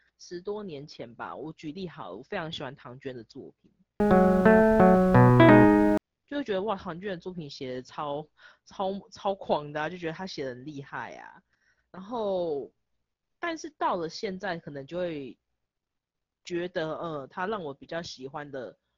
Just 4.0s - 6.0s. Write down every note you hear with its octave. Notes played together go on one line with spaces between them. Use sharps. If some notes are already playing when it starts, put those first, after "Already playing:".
Already playing: G#3
F#3
A3
F#3
B2
E4
G#3 D#4